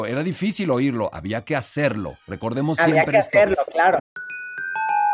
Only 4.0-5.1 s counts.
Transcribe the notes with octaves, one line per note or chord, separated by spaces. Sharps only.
F#6
D#7
G6
A5
G#5